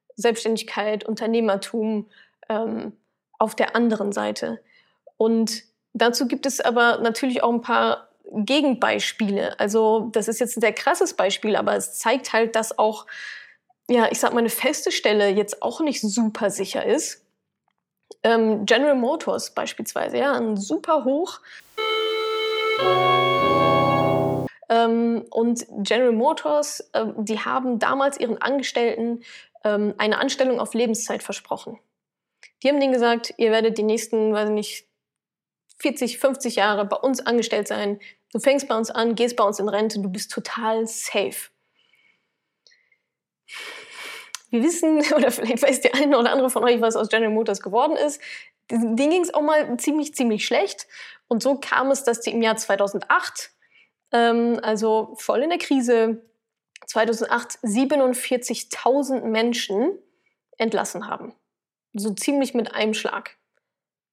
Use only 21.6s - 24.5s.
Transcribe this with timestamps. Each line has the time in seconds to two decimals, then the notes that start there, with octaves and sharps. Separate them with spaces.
21.78 A4
22.79 C3 F#4 C#5
23.38 E2 G2 C3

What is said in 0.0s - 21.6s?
Selbstständigkeit, Unternehmertum ähm, auf der anderen Seite. Und Dazu gibt es aber natürlich auch ein paar Gegenbeispiele. Also das ist jetzt ein sehr krasses Beispiel, aber es zeigt halt, dass auch, ja, ich sag mal, eine feste Stelle jetzt auch nicht super sicher ist. Ähm, General Motors beispielsweise, ja, ein super hoch.